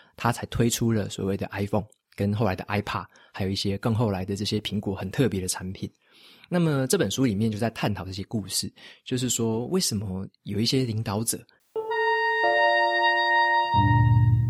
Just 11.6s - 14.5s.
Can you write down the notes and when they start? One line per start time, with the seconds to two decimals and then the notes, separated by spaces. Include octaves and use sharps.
11.76 A4
11.91 A#5
12.43 F4 D5 F5
13.74 D2 G2 A#2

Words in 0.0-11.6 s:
他才推出了所谓的 iPhone，跟后来的 iPad，还有一些更后来的这些苹果很特别的产品。那么这本书里面就在探讨这些故事，就是说为什么有一些领导者